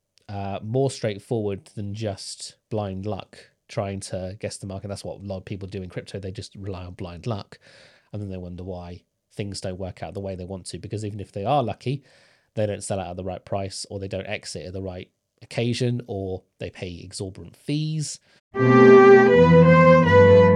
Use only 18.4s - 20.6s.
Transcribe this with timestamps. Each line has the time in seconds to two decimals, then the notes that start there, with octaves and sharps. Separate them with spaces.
18.57 B2 A3 C4 G4
19.31 F2 E3 B3 B4
19.67 C5
20.04 G2 F3 A3 B4